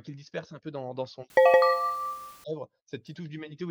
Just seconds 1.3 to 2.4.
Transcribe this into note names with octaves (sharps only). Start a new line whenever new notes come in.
C5
F5
C5
D6